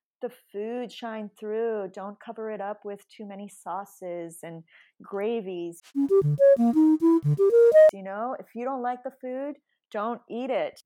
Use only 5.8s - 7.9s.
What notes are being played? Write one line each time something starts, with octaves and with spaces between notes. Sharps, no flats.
C#4
G4
D3
C#5
A#3
D#4
E4
D3
G4
A#4
D#5